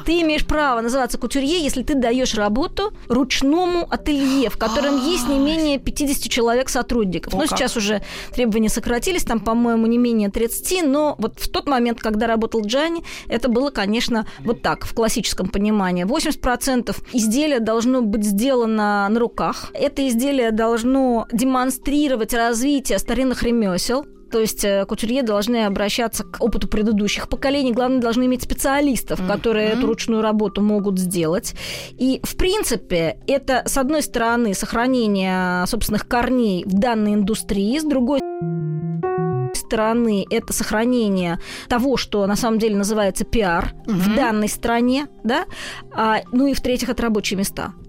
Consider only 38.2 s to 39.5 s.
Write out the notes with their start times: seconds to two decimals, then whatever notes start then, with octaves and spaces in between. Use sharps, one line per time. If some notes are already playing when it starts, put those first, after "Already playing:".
Already playing: F4
38.41 E3
38.61 D#3
38.82 E3
39.03 F#4
39.18 E3
39.33 C3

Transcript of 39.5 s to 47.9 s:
стороны, это сохранение того, что на самом деле называется пиар в данной стране, да, а, ну и, в-третьих, это рабочие места.